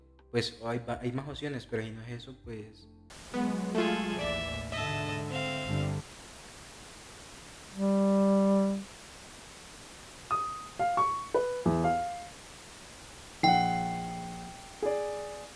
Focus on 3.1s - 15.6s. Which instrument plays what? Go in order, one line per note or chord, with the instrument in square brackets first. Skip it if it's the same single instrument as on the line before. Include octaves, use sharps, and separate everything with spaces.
[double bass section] F#3 G#3 [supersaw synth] B3
[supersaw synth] A3 F4 [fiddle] G#4 A4
[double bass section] A1 D#2 E3 [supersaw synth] D5 [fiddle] E5
[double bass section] G#2 B2 D3 [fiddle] D#5 A5 [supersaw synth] E5
[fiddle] C4 F5
[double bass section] G1 D3 G3
[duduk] G3
[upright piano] D#6
F5
C#6
B4
E2
F5
[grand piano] A#1 F#5 [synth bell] G5 C7
[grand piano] G#4 D5